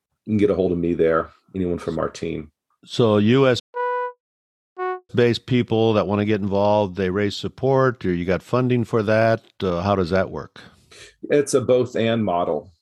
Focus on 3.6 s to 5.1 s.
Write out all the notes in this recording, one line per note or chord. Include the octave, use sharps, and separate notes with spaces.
B4
F#4